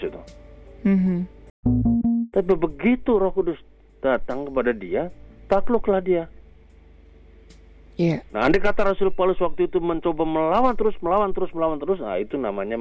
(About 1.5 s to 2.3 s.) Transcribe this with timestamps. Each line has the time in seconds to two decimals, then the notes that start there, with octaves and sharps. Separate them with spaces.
1.65 A1 A2 B3
1.85 A#3
2.04 A#3